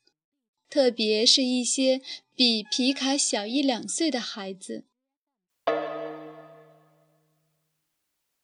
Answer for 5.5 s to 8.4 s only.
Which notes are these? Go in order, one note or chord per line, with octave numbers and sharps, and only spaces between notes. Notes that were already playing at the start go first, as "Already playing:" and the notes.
D#3 D5 E5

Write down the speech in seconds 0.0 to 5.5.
特别是一些比皮卡小一两岁的孩子，